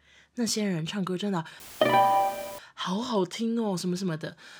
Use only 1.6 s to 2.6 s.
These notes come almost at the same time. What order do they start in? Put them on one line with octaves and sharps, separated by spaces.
D#5 D5 B5 G5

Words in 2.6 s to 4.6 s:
好好听哦，什么什么的。”